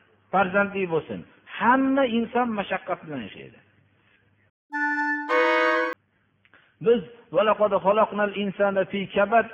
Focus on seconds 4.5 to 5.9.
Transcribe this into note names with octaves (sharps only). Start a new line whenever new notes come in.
D4 A5
D#4 E4 B4 C#6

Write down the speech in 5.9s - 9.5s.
Biz